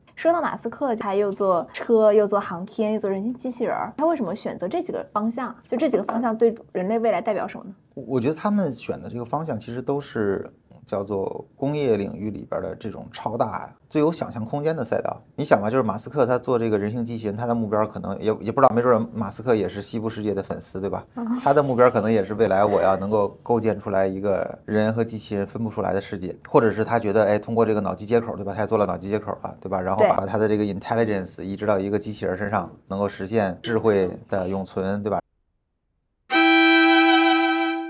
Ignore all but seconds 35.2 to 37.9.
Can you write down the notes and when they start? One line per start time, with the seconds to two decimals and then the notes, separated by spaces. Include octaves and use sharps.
36.31 E4 G5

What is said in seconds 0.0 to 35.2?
说到马斯克，他又做车，又做航天，又做人形机器人儿，他为什么选择这几个方向？就这几个方向对人类未来代表什么呢？我觉得他们选的这个方向其实都是叫做工业领域里边的这种超大、最有想象空间的赛道。你想吧，就是马斯克他做这个人形机器人，他的目标可能也也不知道，没准儿马斯克也是西部世界的粉丝，对吧？他的目标可能也是未来我要能够构建出来一个人和机器人分不出来的世界，或者是他觉得，哎，通过这个脑机接口，对吧？他也做了脑机接口了，对吧？然后把他的这个 intelligence 移植到一个机器人身上，能够实现智慧的永存，对吧？